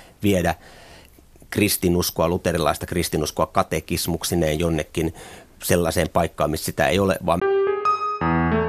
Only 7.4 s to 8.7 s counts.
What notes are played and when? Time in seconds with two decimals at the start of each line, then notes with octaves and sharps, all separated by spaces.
7.41 G4
7.67 G#4
7.85 D#6
8.21 E2
8.52 A3